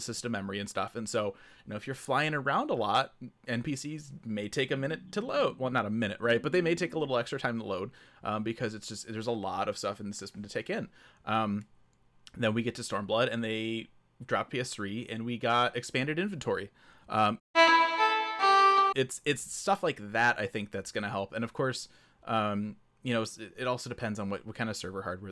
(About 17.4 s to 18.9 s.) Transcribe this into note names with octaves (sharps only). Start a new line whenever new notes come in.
E4
A4
G4